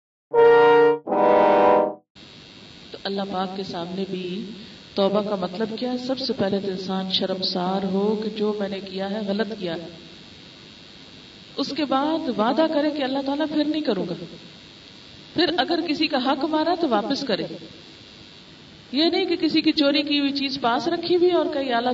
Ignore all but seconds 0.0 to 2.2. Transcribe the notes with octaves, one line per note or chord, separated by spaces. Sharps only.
D3 A#4
A#2 E3 G3 G#3 B3 D#4